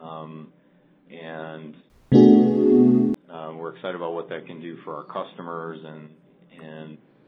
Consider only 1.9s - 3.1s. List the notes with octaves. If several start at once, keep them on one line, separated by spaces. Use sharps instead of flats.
C3 A3 B3 D4 F#4 G#4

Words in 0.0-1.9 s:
Um, and